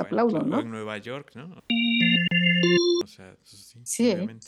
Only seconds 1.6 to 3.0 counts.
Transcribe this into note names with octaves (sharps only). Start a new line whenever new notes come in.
A#3
F3
F3
F4